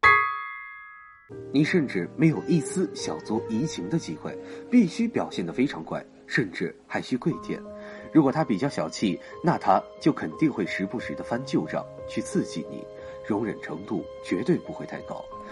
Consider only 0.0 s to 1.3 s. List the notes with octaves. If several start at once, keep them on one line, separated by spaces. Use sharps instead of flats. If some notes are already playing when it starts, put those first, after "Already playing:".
C#6 D#6 G#6 B6 C7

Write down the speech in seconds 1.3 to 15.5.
你甚至没有一丝小作怡情的机会，必须表现得非常乖，甚至还需跪舔。如果他比较小气，那他就肯定会时不时的翻旧账去刺激你，容忍程度绝对不会太高。